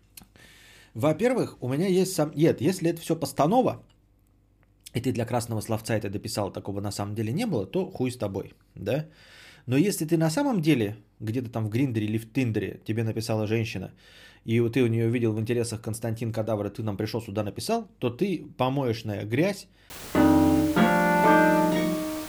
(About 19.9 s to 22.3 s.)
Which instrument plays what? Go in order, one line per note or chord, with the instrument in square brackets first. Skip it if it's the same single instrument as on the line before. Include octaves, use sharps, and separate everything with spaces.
[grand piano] F2 [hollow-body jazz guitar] D#3 [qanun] D4
[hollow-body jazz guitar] F3 G3 A3 [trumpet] D4 [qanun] C5 C#5 [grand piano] F6
[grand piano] D#4 D6 G6 [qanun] A4
[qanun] A#5 C#6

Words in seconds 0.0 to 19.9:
Во-первых, у меня есть сам... Нет, если это все постанова, и ты для красного словца это дописал, такого на самом деле не было, то хуй с тобой, да? Но если ты на самом деле где-то там в Гриндере или в Тиндере тебе написала женщина, и ты у нее увидел в интересах Константин Кадавр, и ты нам пришел сюда написал, то ты помоечная грязь,